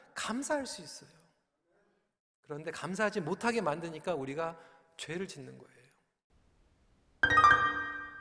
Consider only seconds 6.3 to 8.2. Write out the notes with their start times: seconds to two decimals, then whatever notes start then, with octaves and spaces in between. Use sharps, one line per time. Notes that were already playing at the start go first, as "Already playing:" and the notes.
7.23 G6
7.30 A#6
7.37 D#6
7.44 D6
7.51 G6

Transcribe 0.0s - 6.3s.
감사할 수 있어요. 그런데 감사하지 못하게 만드니까 우리가 죄를 짓는 거예요.